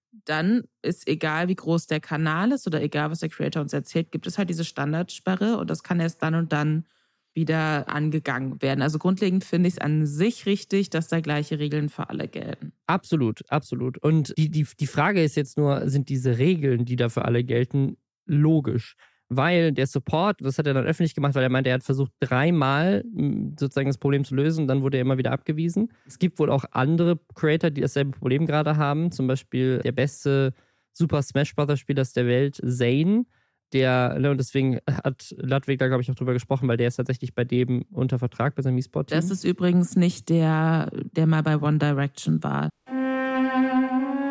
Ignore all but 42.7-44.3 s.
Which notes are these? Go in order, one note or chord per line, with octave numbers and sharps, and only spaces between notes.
C4
C#4